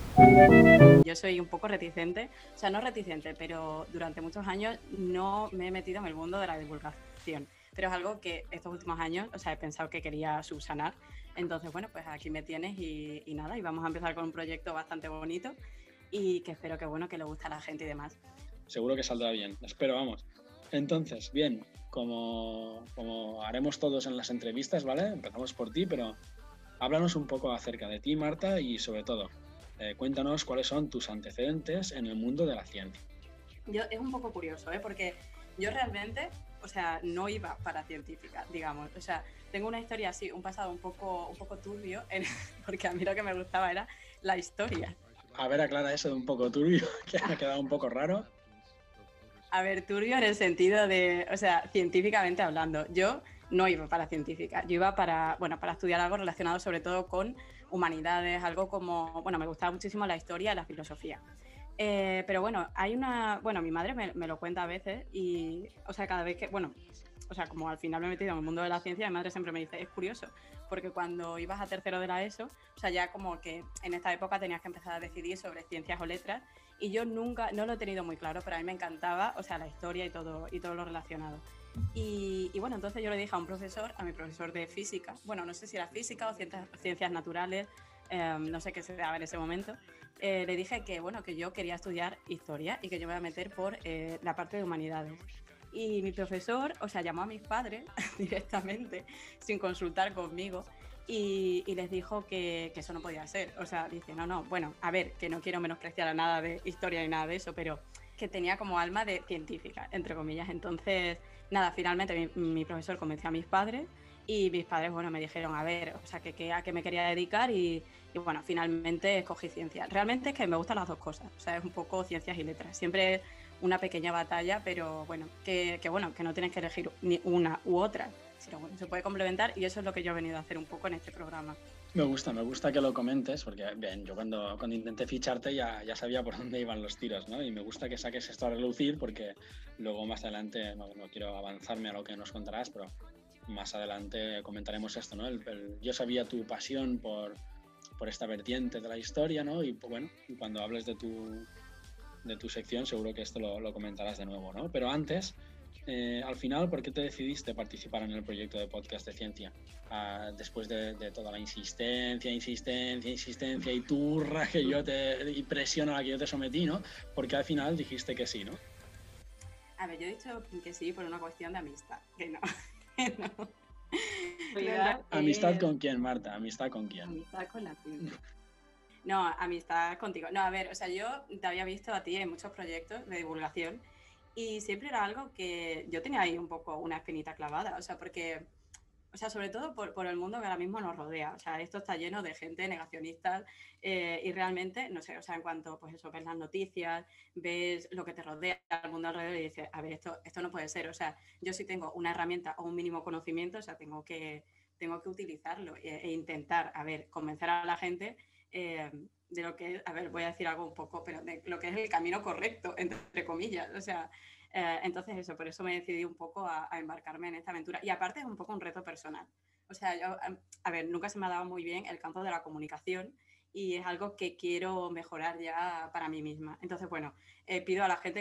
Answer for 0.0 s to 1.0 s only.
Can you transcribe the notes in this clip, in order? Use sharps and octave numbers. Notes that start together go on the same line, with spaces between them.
C#2 B2 G3 F#5
D5
G2 E3 A#3 E4 E5
E5
C#3 E3 D5